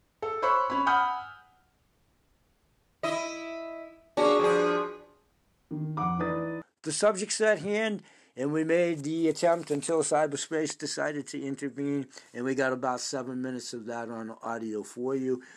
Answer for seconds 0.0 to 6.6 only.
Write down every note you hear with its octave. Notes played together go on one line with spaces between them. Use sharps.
A4
C5 C#5 B5 C#6 E6 F#6
C#4 B5
F#5 G#5 B5 D#6 F6 G6
E4 D#5
A#3 C#4 D4 F#4 G#4
G2 F3 D4 G#4
D#3
F2 F#5 D6
E3 D#4 B4 D5 D#6 A6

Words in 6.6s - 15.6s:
the subjects at hand, and we made the attempt until cyberspace decided to intervene, and we got about seven minutes of that on audio for you.